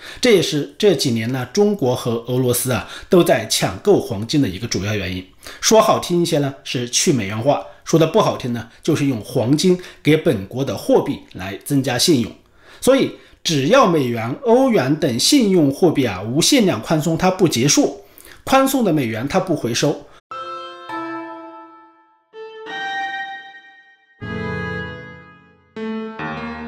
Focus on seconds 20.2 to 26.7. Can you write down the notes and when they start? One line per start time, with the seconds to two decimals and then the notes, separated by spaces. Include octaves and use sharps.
20.31 F4 C5 E6
20.89 E4 A5
22.33 A4
22.66 G5 A#6
24.22 F2 A2 C#3 A3 G#4 B4
25.76 A3
26.19 D#2
26.37 A#3